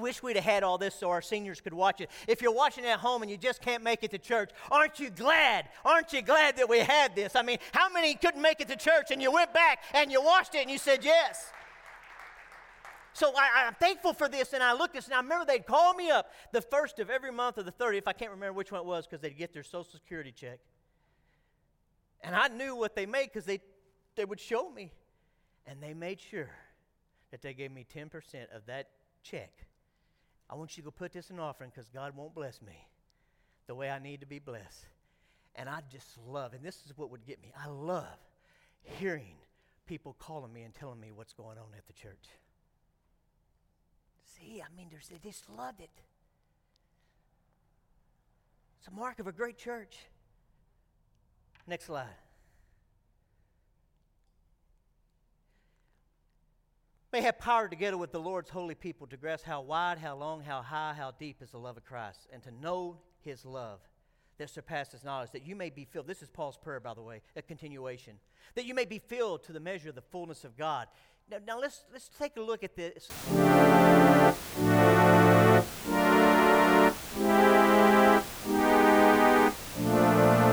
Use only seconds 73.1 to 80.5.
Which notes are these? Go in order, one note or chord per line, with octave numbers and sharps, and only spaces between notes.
C#3 F3 A3 D4 G4
A2 F3 A3 D4 F#4
F#3 A3 D4 F4 A#4
G#3 C4 E4 G4
G#3 B3 D#4 G4
A#2 F3 A3 D4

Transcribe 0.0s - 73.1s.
wish we'd have had all this so our seniors could watch it. If you're watching at home and you just can't make it to church, aren't you glad? Aren't you glad that we had this? I mean, how many couldn't make it to church and you went back and you watched it and you said yes? So I, am thankful for this, and I looked at this, and I remember they'd call me up the first of every month of the 30th. I can't remember which one it was because they'd get their Social Security check. And I knew what they made because they, they would show me. And they made sure that they gave me 10% of that check. I want you to go put this in offering because God won't bless me the way I need to be blessed. And I just love, and this is what would get me I love hearing people calling me and telling me what's going on at the church. See, I mean, they just loved it. It's a mark of a great church. Next slide. May have power together with the Lord's holy people to grasp how wide, how long, how high, how deep is the love of Christ, and to know his love that surpasses knowledge, that you may be filled. This is Paul's prayer, by the way, a continuation. That you may be filled to the measure of the fullness of God. Now, now let's, let's take a look at this